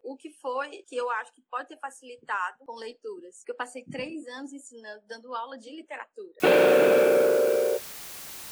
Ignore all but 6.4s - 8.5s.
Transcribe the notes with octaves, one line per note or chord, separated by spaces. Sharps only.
F#4 G4 A4 A#4 C5 D5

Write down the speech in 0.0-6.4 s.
O que foi que eu acho que pode ter facilitado com leituras. Que eu passei três anos ensinando, dando aula de literatura.